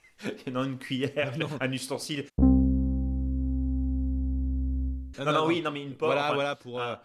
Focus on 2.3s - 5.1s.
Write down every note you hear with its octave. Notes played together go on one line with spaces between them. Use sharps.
C2 C4